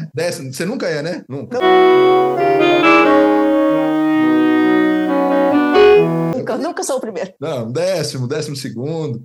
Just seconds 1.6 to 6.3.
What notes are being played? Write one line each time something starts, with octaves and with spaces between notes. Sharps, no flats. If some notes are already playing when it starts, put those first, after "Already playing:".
Already playing: F#3 B3 E4 F#4
C#3
D#3 F4 G4
D#4 F4
D#4
G#3 D4 E4
C#4 D#4
C#4
D#3
B2
F#3
B3 C#4 D#4
C#4 D#4
B2 D4
F#4 G#4
E3